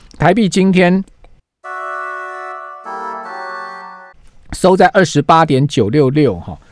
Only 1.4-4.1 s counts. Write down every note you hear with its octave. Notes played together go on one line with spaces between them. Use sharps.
F#4 D5 E5
G3 A#3 E4 A4
F#3 F#4 G4 A5